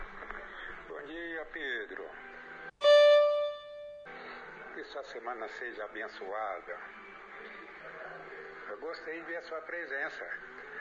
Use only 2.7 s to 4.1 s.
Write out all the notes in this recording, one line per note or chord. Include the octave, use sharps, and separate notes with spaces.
D5